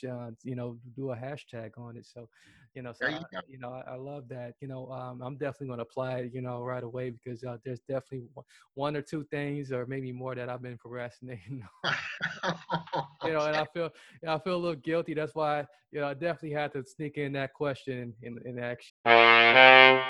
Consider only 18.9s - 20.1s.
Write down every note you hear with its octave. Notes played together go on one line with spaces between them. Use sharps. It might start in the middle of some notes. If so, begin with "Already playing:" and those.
A#2
C3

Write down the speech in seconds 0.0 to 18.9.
Uh, you know, do a hashtag on it. So, you know, so you I, you know, I, I love that. You know, um, I'm definitely going to apply it. You know, right away because uh, there's definitely one- or two things, or maybe more, that I've been procrastinating you know, and I feel I feel a little guilty. That's why you know I definitely had to sneak in that question and, and ask